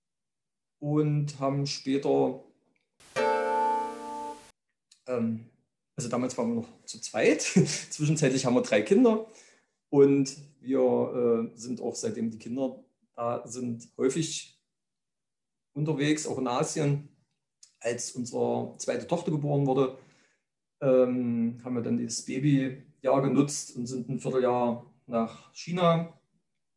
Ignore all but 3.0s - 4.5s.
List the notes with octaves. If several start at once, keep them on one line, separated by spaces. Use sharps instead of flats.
A#3 C4 D4 A4